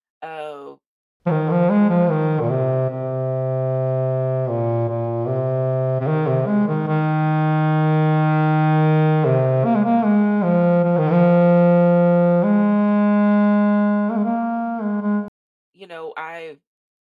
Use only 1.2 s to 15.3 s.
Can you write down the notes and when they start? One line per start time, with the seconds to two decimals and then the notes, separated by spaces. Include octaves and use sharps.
1.26 F3
1.31 D#3
1.50 F3
1.70 G#3
1.90 F3
2.10 D#3
2.41 A#2
2.50 C3
2.89 C3
4.49 A#2
4.88 A#2
5.27 C3
6.00 C3
6.08 D#3
6.28 C3
6.47 G#3
6.68 D#3
6.87 D#3
9.25 C3
9.65 A#3
9.76 G#3
9.85 A#3
10.05 G#3
10.44 F3
10.84 F3
10.98 D#3
11.12 F3
12.44 G#3
14.10 A#3
14.17 G#3
14.24 A#3
14.82 G#3
15.02 G#3